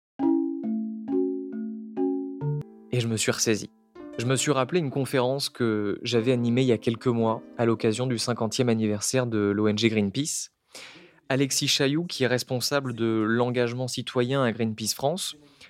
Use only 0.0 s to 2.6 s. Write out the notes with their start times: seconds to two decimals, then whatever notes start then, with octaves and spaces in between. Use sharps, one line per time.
0.19 C#4 E4
0.64 A3
1.08 C#4 F#4
1.53 A3
1.97 C#4 F#4
2.41 D3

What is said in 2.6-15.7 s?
et je me suis ressaisi. Je me suis rappelé une conférence que j'avais animée il y a quelques mois à l'occasion du 50e anniversaire de l'ONG Greenpeace. Alexis Chailloux, qui est responsable de l'engagement citoyen à Greenpeace France,